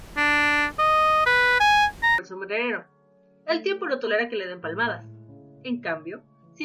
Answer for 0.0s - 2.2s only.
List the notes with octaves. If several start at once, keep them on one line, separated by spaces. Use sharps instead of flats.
D4
D#5
B4
G#5
A#5